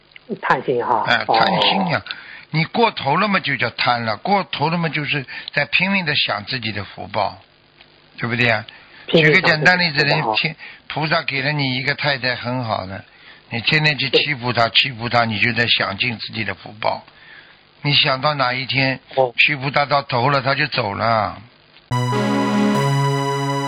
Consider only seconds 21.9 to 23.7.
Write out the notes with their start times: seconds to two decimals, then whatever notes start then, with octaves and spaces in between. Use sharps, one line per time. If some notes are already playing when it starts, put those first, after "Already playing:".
21.91 B2 B5
22.12 G#3 C#4
22.33 B2
22.53 G#3 C#4
22.74 C#3 B5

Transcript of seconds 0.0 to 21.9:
贪心哈。哎，哦贪心呀、你过头了嘛，就叫贪了；过头了嘛，就是在拼命的想自己的福报，对不对啊？举个简单例子，自己的福报人天菩萨给了你一个太太很好的，你天天去欺负她，欺负她，你就在享尽自己的福报。你想到哪一天哦。欺负她到头了，她就走了，